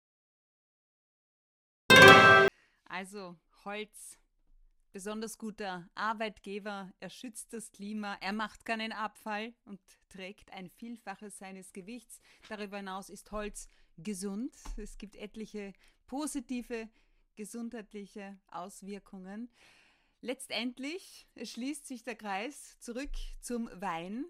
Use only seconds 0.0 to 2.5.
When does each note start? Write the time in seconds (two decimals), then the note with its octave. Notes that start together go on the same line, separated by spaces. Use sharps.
1.90 C5
1.96 C#5
2.02 G4
2.08 E5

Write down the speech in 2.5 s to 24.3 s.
Also Holz besonders guter Arbeitgeber, er schützt das Klima, er macht keinen Abfall und trägt ein Vielfaches seines Gewichts. Darüber hinaus ist Holz gesund. Es gibt etliche positive gesundheitliche Auswirkungen. Letztendlich schließt sich der Kreis zurück zum Wein.